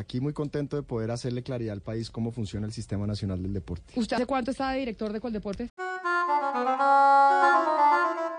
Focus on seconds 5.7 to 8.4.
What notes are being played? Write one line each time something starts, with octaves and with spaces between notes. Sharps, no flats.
F#4
F4
D4
C#4
B3
C4
C#4
F#4
F4
E4
D#4
D4
F4
E4
E4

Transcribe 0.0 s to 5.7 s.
Aquí muy contento de poder hacerle claridad al país cómo funciona el Sistema Nacional del Deporte. ¿Usted hace cuánto está de director de Coldeportes?